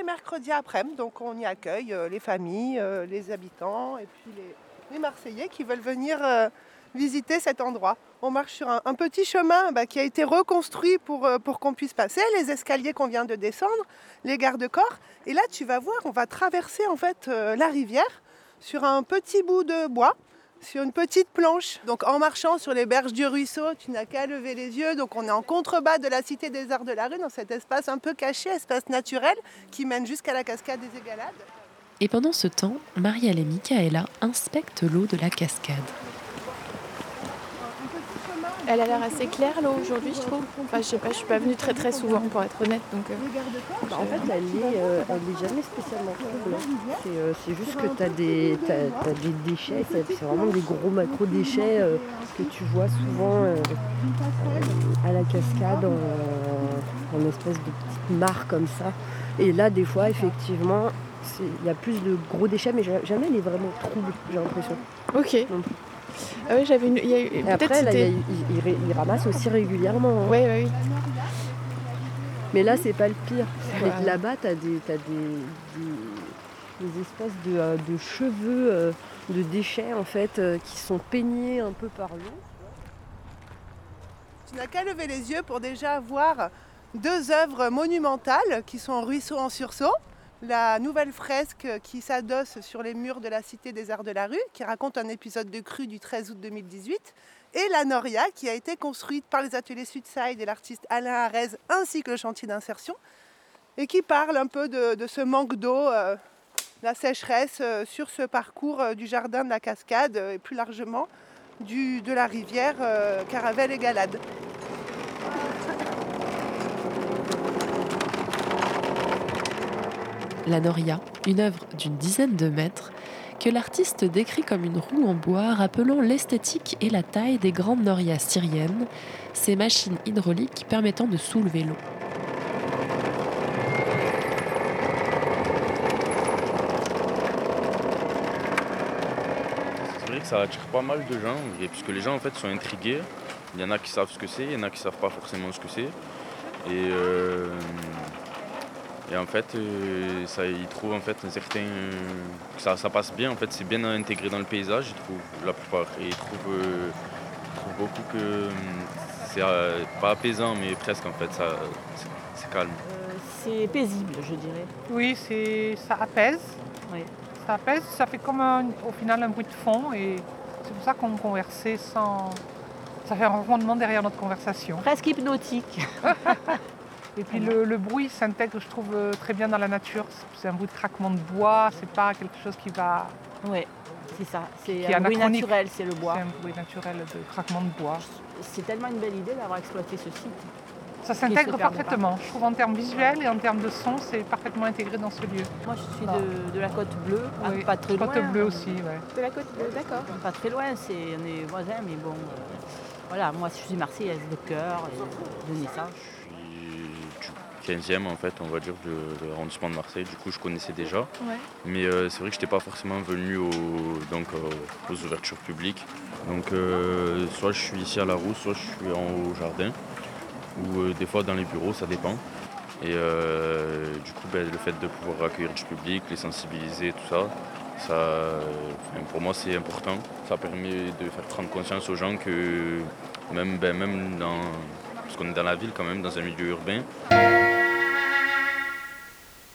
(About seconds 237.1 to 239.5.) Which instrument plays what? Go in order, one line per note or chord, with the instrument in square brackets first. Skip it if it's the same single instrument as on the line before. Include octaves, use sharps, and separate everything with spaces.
[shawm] C#4 [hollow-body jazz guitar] F4 A#4 [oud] F5